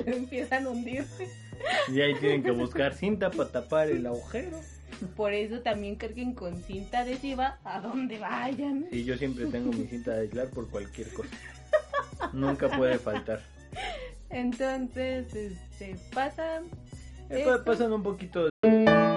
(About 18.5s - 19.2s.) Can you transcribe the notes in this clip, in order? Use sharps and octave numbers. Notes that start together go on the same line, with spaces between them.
A3
E3 D5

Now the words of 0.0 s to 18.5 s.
le empiezan a hundir. Y ahí tienen que buscar cinta para tapar el agujero. Por eso también carguen con cinta adhesiva a donde vayan. Y yo siempre tengo mi cinta de aislar por cualquier cosa. Nunca puede faltar. Entonces, este, pasa. Eh, Pasan un poquito